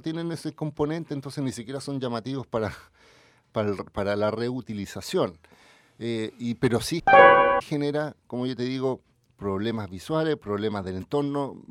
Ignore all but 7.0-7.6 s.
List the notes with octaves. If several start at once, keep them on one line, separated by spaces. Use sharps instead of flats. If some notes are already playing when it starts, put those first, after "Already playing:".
G5
C#5
B4